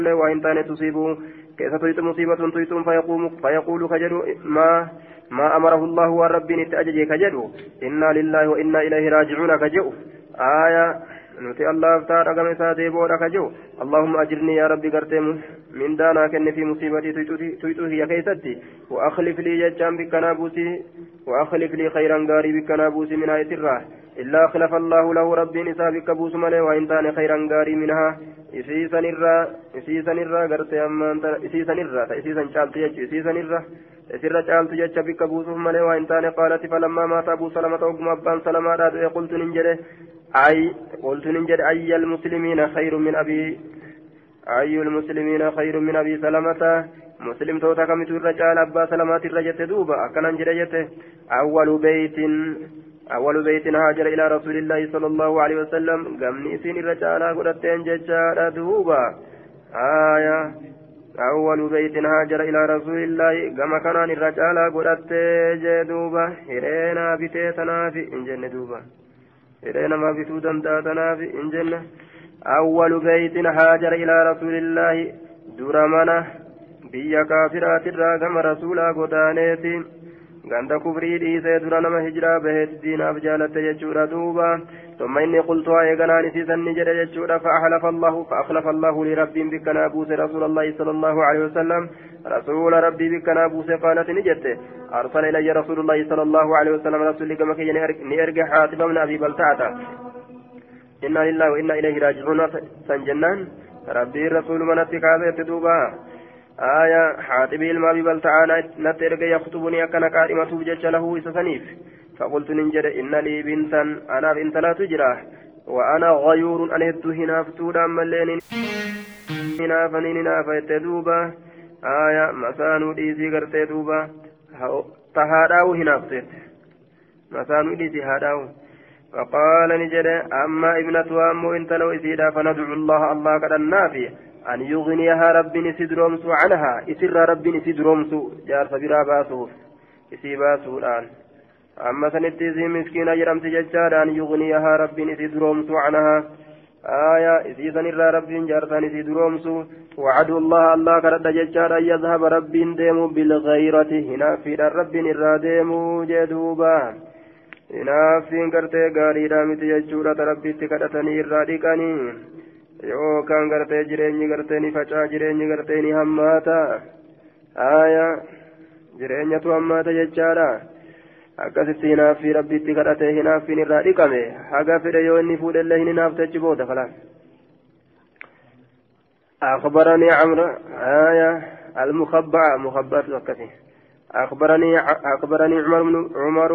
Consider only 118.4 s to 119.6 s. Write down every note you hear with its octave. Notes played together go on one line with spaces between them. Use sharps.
A#3
G#3
D#3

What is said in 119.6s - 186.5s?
هنافني يتدوبا آية مسانو ديسي قرتي دوبا تهاداو هنافتت مسانو ديسي هاداو فقال نجد أما ابنتها أمو انت لو إسيدا فندعو الله الله قد النافي أن يغنيها رب نسدرمس عنها إسر رب نسدرمس جار سبرا باسوف إسي باسو الآن أما سنتي زي مسكينة جرمت ججار أن يغنيها رب إسي درومس عنها آية إسي سنرى رب جارتان إسي درومس وعدو الله الله كرد ججار يذهب رب ديمو بالغيرة هنا في رب نرى ديمو جدوبا gartee gaariidhaa miti jechuudha rabbitti kadhatanii irraa dhiqanii yookaan gartee jireenyi gartee ni facaa jireenyi gartee ni hammaata aya jireenyatu hammaata jechaadha akkasitti hinaaffii rabbitti kadhatee hinaaffiin irraa dhiqame haga fedhe yoo inni fuudhellee hin hinaaftechi booda kalaan أخبرني عمرو آية المخبأة مخبأة وكثير أخبرني أخبرني عمر بن عمر